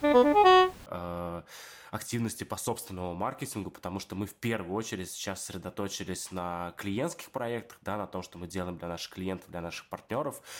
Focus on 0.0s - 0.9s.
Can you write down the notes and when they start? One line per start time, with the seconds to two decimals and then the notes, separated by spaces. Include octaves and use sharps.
0.03 D4
0.14 B3
0.24 D4
0.34 G#4
0.44 F#4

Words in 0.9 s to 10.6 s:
э, активности по собственному маркетингу, потому что мы в первую очередь сейчас сосредоточились на клиентских проектах, да, на том, что мы делаем для наших клиентов, для наших партнеров,